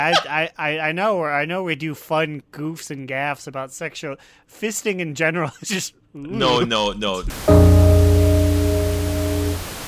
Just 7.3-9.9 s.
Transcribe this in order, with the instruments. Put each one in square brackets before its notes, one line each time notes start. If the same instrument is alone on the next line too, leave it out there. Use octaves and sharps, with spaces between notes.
[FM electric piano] A#1 F2 D4 G#4 D#5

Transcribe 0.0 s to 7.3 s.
I, I, I, I know I know we do fun goofs and gaffs about sexual fisting in general. is just No, no, no.